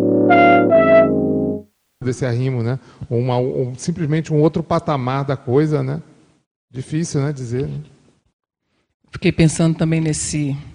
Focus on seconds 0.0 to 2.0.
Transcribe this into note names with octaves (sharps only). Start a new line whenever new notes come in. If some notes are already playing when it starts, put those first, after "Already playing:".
Already playing: A2 F#3 B3 D4
F5
F#2 D#3 G#3 C4 E5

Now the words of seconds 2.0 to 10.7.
desse arrimo, né? ou, uma, ou simplesmente um outro patamar da coisa. Né? Difícil né, dizer. Né? Fiquei pensando também nesse.